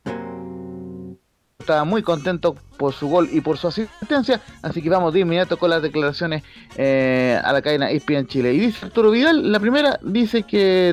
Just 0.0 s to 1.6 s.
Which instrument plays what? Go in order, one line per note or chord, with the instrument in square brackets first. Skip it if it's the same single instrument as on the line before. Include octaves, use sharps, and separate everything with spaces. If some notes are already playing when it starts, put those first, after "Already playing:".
[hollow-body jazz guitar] F#2 C3 F#3 A#3 C4 G#5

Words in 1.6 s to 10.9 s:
estaba muy contento por su gol y por su asistencia. Así que vamos de inmediato con las declaraciones eh, a la cadena ISPI en Chile. Y dice Arturo Vidal, la primera dice que